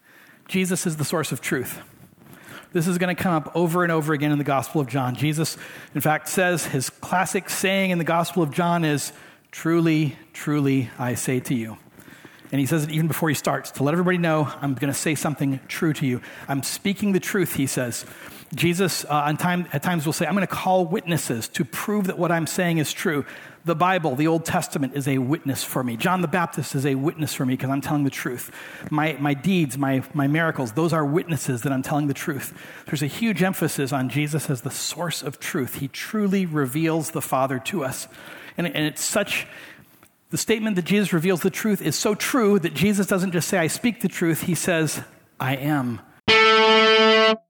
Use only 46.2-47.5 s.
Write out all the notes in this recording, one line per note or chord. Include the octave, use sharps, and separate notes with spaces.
A3